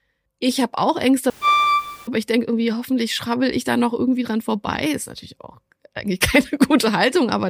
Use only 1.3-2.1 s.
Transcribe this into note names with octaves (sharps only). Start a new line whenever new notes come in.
D6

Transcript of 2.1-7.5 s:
aber ich denke irgendwie, hoffentlich schrabbel ich da noch irgendwie dran vorbei. Ist natürlich auch eigentlich keine gute Haltung, aber